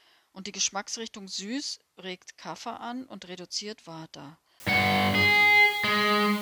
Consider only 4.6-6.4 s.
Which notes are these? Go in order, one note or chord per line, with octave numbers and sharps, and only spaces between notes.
G2 F#5
G#4
G#3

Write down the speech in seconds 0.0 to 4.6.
Und die Geschmacksrichtung süß regt Kapha an und reduziert Vata.